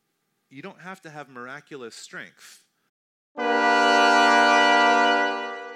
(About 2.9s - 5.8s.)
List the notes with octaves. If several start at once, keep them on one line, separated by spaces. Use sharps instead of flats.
A#3 D4 G4 B4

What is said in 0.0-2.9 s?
you don't have to have miraculous strength